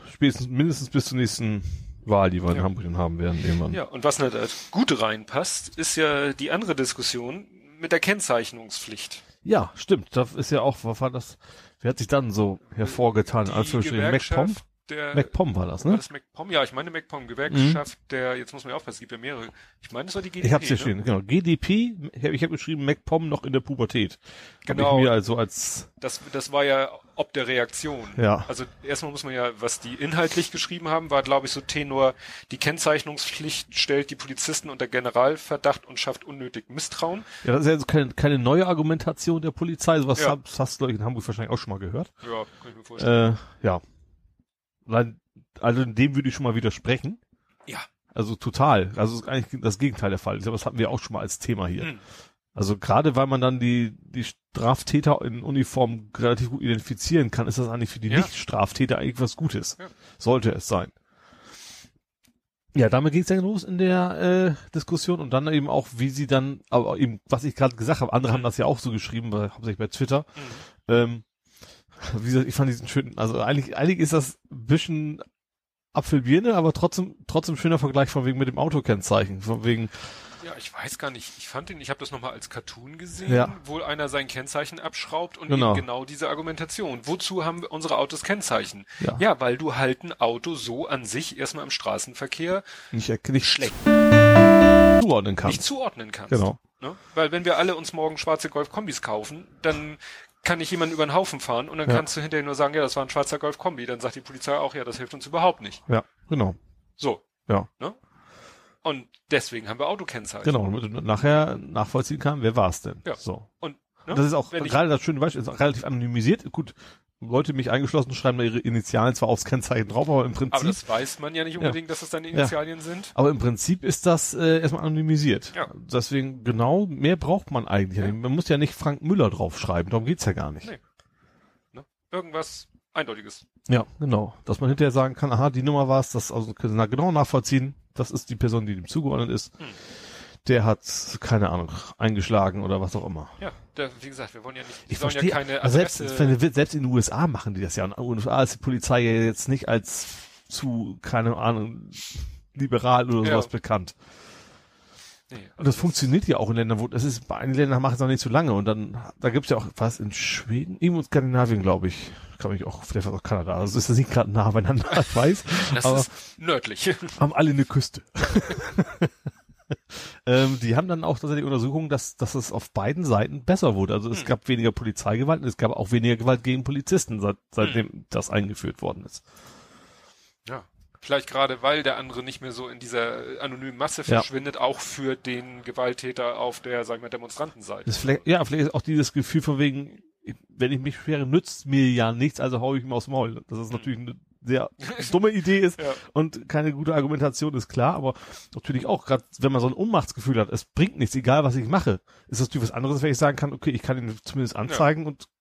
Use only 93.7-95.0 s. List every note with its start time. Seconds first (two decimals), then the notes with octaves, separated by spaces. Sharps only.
93.86 A3 D4
94.11 A2 D4
94.36 G3 E4
94.61 C2 D4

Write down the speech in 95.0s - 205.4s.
zuordnen kann. nicht zuordnen kannst. Genau. Ne? Weil wenn wir alle uns morgen schwarze Golf-Kombis kaufen, dann kann ich jemanden über den Haufen fahren und dann Ja. kannst du hinterher nur sagen, ja, das war ein schwarzer Golf-Kombi. Dann sagt die Polizei auch, ja, das hilft uns überhaupt nicht. Ja, genau. So. Ja. Ne? Und deswegen haben wir Autokennzeichen. Genau, damit du nachher nachvollziehen kann, wer war es denn? Ja. So. Und ne? Das ist auch Wenn ich- gerade das schöne Beispiel, ist auch relativ anonymisiert. Gut, Leute mich eingeschlossen schreiben da ihre Initialen zwar aufs Kennzeichen drauf, aber im Prinzip, Aber das weiß man ja nicht unbedingt, dass das deine Initialien sind. aber im Prinzip ist das äh, erstmal anonymisiert. Ja. Deswegen genau mehr braucht man eigentlich. Ja. Man muss ja nicht Frank Müller draufschreiben, darum geht's ja gar nicht. Nee. Ne? Irgendwas Eindeutiges. Ja, genau. Dass man hinterher sagen kann, aha, die Nummer war es, das also können Sie genau nachvollziehen. Das ist die Person, die dem zugeordnet ist. Hm. Der hat, keine Ahnung, eingeschlagen oder was auch immer. Ja, da, wie gesagt, wir wollen ja nicht, die Ich sollen verstehe, ja keine also Adresse. selbst, selbst in den USA machen die das ja. Und in den USA ist die Polizei ja jetzt nicht als zu, keine Ahnung, liberal oder Ja. sowas bekannt. nee, Und also das funktioniert ja auch in Ländern, wo, das ist, bei einigen Ländern macht es noch nicht so lange. Und dann, da gibt's ja auch, was, in Schweden, irgendwo in Skandinavien, glaube ich. Kann mich auch, vielleicht auch Kanada. Also ist das nicht gerade nah beieinander, ich weiß. Das aber ist nördlich. haben alle eine Küste. ähm, die haben dann auch tatsächlich Untersuchungen, dass, dass es auf beiden Seiten besser wurde. Also es Hm. gab weniger Polizeigewalt und es gab auch weniger Gewalt gegen Polizisten, seit, seitdem Hm. das eingeführt worden ist. ja. vielleicht gerade weil der andere nicht mehr so in dieser anonymen Masse Ja. verschwindet, auch für den Gewalttäter auf der, sag ich mal, Demonstrantenseite. Das vielleicht, ja, vielleicht ist auch dieses Gefühl von wegen, wenn ich mich schwere, nützt mir ja nichts, also hau ich ihm aufs Maul. Das ist natürlich eine sehr dumme Idee ist Ja. und keine gute Argumentation ist klar, aber natürlich auch, gerade wenn man so ein Ohnmachtsgefühl hat, es bringt nichts, egal was ich mache, ist das natürlich was anderes, wenn ich sagen kann, okay, ich kann ihn zumindest anzeigen und